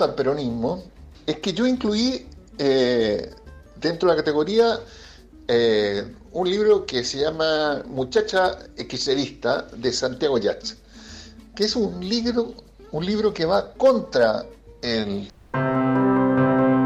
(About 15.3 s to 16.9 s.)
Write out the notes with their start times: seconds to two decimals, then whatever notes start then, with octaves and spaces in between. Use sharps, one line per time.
15.54 C3 C5
15.75 C4
15.95 G3
16.16 C5
16.37 C3 C4
16.58 C5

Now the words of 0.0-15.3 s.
al peronismo, es que yo incluí eh, dentro de la categoría eh, un libro que se llama Muchacha Xerista de Santiago Yach, que es un libro, un libro que va contra el